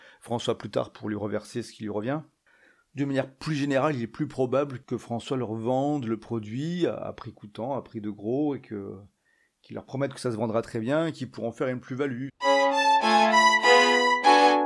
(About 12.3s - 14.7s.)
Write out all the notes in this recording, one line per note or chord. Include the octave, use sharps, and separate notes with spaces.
C#4 G#4 B5
A5
A3 F4 A4 G#5
B5
B3 F4 G#4 B5
B3 D4 F#4 A4 G#5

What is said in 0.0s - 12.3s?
François plus tard pour lui reverser ce qui lui revient. De manière plus générale, il est plus probable que François leur vende le produit à prix coûtant, à prix de gros, et que qu'il leur promette que ça se vendra très bien, qu'ils pourront faire une plus-value.